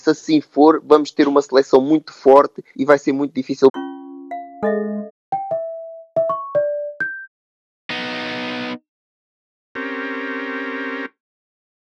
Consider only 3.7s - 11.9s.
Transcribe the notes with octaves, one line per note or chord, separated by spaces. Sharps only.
C#4 F4 C#6
F5
G#3 A4 D#5 E5
G5
E5
E5
C#6
D5
G6
B3 D#4
C4 C#4 G4 A#4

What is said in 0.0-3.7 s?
E se assim for, vamos ter uma seleção muito forte e vai ser muito difícil